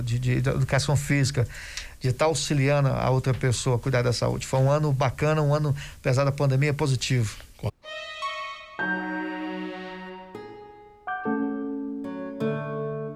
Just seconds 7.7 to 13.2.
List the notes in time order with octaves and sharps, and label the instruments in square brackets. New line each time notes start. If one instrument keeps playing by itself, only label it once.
[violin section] D#5 E5
[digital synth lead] C#6
[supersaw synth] F#3 [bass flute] D#4 [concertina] A#5 [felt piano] G6
[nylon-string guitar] G#4
[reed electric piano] F#5 D6 G6
A3 C#4 A4
[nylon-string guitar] F#3
[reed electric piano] D3 [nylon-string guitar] A3 D4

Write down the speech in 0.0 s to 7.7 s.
de, de, de, educação física, de estar tá auxiliando a outra pessoa a cuidar da saúde. Foi um ano bacana, um ano, apesar da pandemia, positivo. Com